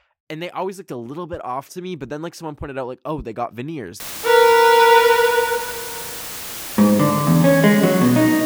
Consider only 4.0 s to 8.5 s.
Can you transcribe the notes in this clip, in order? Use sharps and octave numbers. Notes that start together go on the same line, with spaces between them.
A#4 B4
G#2
D3
E2
C#4
G#3
F#3
B2
D#4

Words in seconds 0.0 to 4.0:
And they always looked a little bit off to me but then like someone pointed out like oh they got veneers.